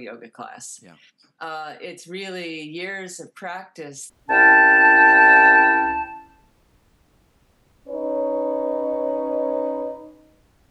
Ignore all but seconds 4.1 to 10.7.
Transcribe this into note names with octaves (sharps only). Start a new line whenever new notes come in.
C2 C#4 E4 G5 A5
C#4 D#4 B4 C#5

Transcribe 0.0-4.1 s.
yoga class. Yeah. Uh, it's really years of practice